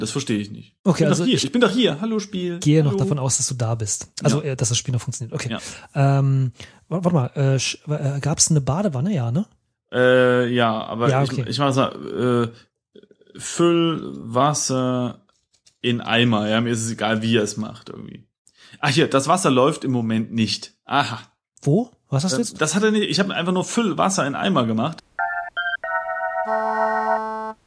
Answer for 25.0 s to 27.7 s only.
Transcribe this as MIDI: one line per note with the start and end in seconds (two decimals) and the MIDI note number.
25.19 25.48 77
25.19 25.48 79
25.19 25.48 81
25.57 25.75 77
25.57 25.75 91
25.84 27.17 76
25.84 27.17 78
25.84 27.17 82
26.46 27.51 57